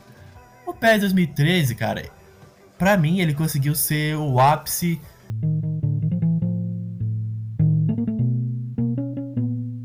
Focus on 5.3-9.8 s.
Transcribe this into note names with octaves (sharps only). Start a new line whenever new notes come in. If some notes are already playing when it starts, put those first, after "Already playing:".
Already playing: A2
D#3
D#3
A2 D3
D#3
F3
E3
A2 F3
A2
A2 D#3
A3
A#3
A3
B2
B2 A#3
C#4
C#4
A#2 B3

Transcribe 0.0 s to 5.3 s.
O PES 2013, cara, para mim ele conseguiu ser o ápice